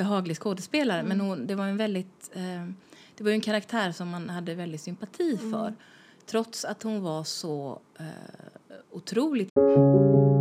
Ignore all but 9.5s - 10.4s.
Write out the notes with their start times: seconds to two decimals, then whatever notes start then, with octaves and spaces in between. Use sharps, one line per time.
9.56 C#4 G#4
9.75 C#3
9.94 G3
10.13 C#3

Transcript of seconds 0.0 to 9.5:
behaglig skådespelare, men hon, det var en väldigt... ehm, det var en karaktär som man hade väldigt sympati för. Trots att hon var så eh, otroligt